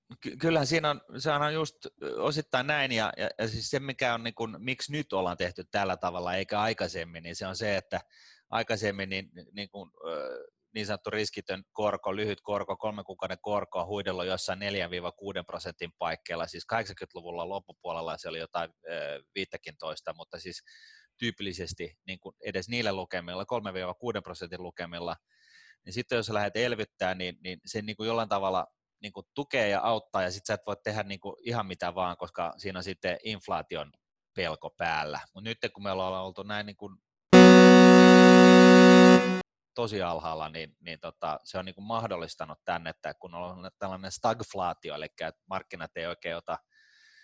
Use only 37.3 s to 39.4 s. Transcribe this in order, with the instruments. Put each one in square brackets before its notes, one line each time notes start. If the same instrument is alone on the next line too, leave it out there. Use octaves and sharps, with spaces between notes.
[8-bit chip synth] F#3 B3